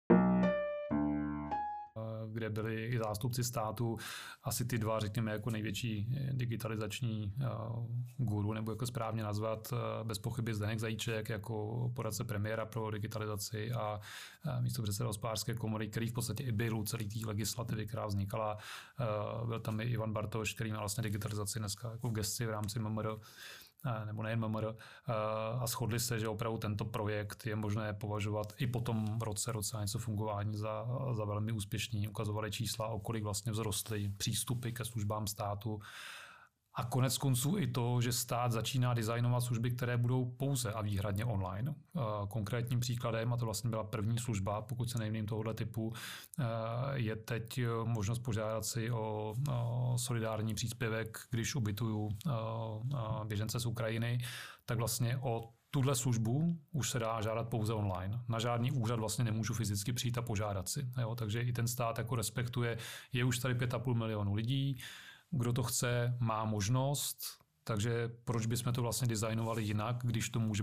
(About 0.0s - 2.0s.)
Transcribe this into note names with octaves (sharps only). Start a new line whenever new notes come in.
B1
D5
D2
G#5